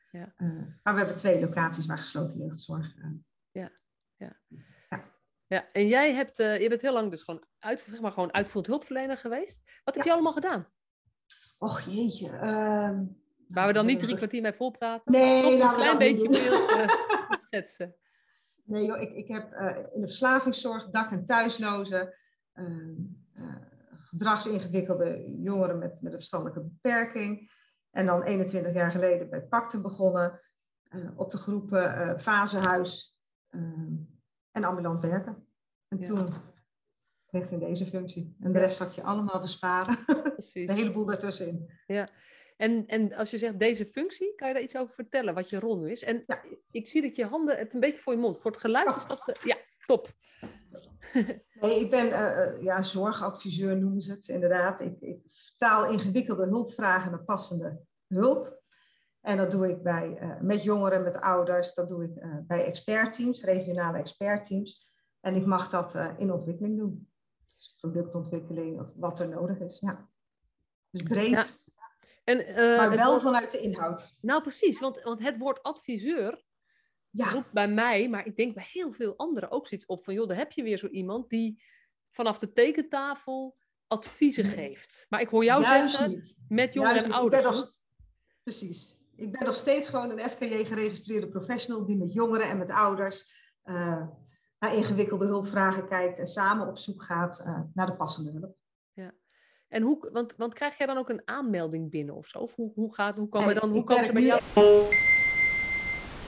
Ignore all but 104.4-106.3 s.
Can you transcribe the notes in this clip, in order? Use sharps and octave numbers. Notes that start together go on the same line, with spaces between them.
G#3
C7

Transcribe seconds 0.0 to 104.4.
Ja. Uh, maar we hebben twee locaties waar gesloten jeugdzorg. Uh, ja. Ja. ja. Ja, en jij hebt, je bent heel lang dus gewoon, uit, zeg maar, gewoon uitvoerend hulpverlener geweest. Wat heb je allemaal gedaan? Och jeetje. Uh, waar we dan niet drie kwartier mee volpraten? Nee, een klein beetje beeld schetsen. Nee joh, ik, ik heb in de verslavingszorg dak- en thuislozen ehm, gedragsingewikkelde jongeren met, met een verstandelijke beperking. En dan 21 jaar geleden bij Pacten begonnen. Uh, op de groepen uh, Fasehuis uh, en ambulant werken. En ja. toen kreeg in deze functie. En de rest zag je allemaal besparen. Precies. Een heleboel daartussenin. Ja. En, en als je zegt deze functie, kan je daar iets over vertellen, wat je rol nu is? En ja. ik zie dat je handen het een beetje voor je mond. Voor het geluid oh. is dat... ja, top. Nee, ik ben uh, ja, zorgadviseur noemen ze het inderdaad. Ik, ik vertaal ingewikkelde hulpvragen naar passende hulp. En dat doe ik bij, uh, met jongeren, met ouders. Dat doe ik uh, bij expertteams, regionale expertteams. En ik mag dat in ontwikkeling doen. Dus productontwikkeling of wat er nodig is. Ja. Dus breed. Ja. En, maar wel vanuit de inhoud. Nou, precies. Want, want het woord adviseur ja. roept bij mij, maar ik denk bij heel veel anderen ook zoiets op van, joh, daar heb je weer zo iemand die vanaf de tekentafel adviezen geeft. Maar ik hoor jou Juist zeggen, niet. met jongeren en ouders. Nog, precies. Ik ben nog steeds gewoon een SKJ geregistreerde professional die met jongeren en met ouders uh, naar ingewikkelde hulpvragen kijkt en samen op zoek gaat uh, naar de passende hulp. En hoe, want, want krijg jij dan ook een aanmelding binnen of zo? Of hoe, hoe, gaat, hoe komen dan, hoe komen ze bij jou?